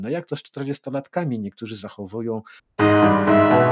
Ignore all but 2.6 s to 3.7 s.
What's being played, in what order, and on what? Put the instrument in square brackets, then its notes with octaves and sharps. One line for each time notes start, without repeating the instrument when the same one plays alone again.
[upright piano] G#2 G#3 [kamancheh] D#5
[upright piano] G2 G3
[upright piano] G#2 G#3 [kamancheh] E5
[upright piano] B2 B3